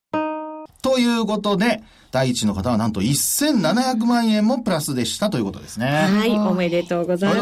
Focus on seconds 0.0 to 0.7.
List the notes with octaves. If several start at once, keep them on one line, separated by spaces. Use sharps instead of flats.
D#4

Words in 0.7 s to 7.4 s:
ということで、第一の方はなんと1700万円もプラスでしたということですね。はい、おめでとうございます。